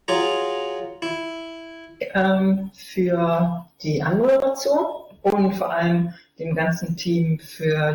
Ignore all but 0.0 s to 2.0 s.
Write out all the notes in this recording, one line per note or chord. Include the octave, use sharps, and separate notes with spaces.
F#3 F4 G#4 A#5
E4